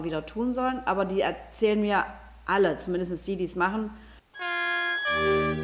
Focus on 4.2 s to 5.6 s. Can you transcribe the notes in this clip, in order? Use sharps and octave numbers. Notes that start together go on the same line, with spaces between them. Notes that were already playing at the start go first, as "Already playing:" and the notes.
F4 G#6
D#2 G4 D5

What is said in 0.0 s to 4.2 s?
wieder tun sollen. Aber die erzählen mir alle, zumindest die, die es machen,